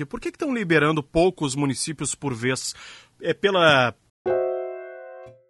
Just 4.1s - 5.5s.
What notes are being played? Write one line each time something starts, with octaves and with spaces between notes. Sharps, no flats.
F#4 C5 D#5 E5